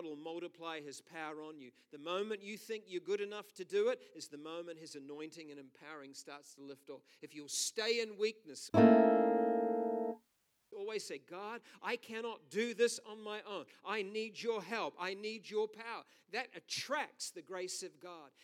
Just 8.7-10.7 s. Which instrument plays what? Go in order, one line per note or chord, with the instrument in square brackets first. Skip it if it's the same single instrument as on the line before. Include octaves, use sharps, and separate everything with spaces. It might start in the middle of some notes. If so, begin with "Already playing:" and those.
[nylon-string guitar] A3 A#3 C#4 D#4 E4